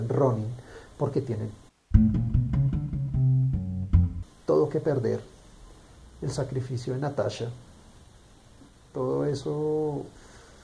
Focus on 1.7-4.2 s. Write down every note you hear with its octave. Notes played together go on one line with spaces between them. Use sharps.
A2
A#2
B2
C#3
D3
C#3
C3
F#2
F2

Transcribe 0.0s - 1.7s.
en Ronin, porque tiene